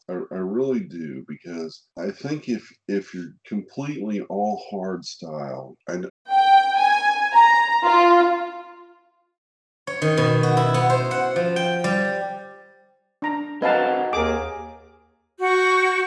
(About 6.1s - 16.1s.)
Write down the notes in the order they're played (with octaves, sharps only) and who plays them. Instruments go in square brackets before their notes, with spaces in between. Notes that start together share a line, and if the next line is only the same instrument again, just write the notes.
[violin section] G5
G#5
A#5
F4
[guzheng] C#5
D#3
B2
F#4
E4
B3
C5
F#5
F3
G5
G3
[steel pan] D4 A#5
[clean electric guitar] C4 F#4 A#4 [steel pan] B4 F5 A5 [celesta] D#5
[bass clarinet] D#2 [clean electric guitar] G#4 [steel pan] A#4 D6
[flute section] F#4 C#6 G6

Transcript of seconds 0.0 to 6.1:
I, I really do because I think if if you're completely all hard style, I,